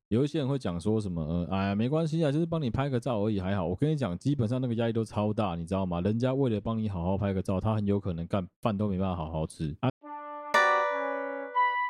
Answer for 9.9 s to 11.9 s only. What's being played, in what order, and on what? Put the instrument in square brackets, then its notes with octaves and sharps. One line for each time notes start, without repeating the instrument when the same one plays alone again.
[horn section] D4
[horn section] C4 F#4 G4 [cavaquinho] B4 D5 A#5
[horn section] C#4
B5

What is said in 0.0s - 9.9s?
有一些人会讲说什么，呃，哎呀，没关系啊，就是帮你拍个照而已，还好。我跟你讲，基本上那个压力都超大，你知道吗？人家为了帮你好好拍个照，他很有可能干饭都没办法好好吃啊。